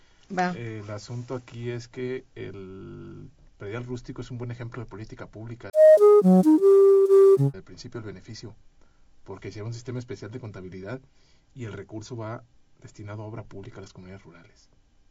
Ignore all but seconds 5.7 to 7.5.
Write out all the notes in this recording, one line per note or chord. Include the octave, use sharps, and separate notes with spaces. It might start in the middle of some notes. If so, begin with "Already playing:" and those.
D#5
G#4
F#3
D#4
G4
G4
C#3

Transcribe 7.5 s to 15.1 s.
del principio del beneficio, porque se un sistema especial de contabilidad y el recurso va destinado a obra pública a las comunidades rurales.